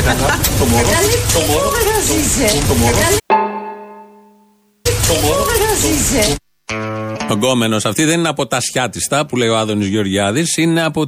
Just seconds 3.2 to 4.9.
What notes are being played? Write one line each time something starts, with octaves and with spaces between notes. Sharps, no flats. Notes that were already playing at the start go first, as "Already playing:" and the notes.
G#3 A5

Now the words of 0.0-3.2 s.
Το μωρό, το μωρό, το μωρό,